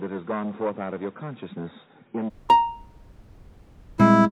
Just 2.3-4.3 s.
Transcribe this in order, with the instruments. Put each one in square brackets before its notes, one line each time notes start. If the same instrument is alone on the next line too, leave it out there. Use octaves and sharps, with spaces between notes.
[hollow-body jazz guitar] A#5
[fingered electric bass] A#2 G3 C4 [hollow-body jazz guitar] G#3 [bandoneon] E4